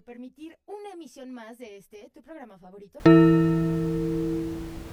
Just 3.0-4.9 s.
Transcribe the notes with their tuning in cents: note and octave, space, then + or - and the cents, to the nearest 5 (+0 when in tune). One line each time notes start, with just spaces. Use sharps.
E3 +0 E4 -5 A#4 -30